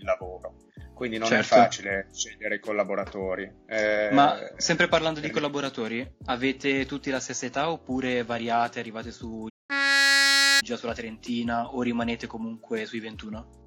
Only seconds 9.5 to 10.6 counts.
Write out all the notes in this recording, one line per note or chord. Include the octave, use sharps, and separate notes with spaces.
C#4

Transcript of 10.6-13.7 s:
già sulla trentina o rimanete comunque sui 21?